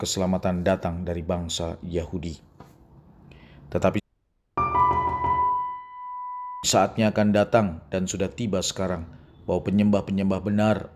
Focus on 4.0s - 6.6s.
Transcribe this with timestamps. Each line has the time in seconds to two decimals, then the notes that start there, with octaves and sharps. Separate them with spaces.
4.57 D6
4.75 B5
4.91 B5
5.07 B5
5.24 B5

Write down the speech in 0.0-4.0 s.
keselamatan datang dari bangsa Yahudi. Tetapi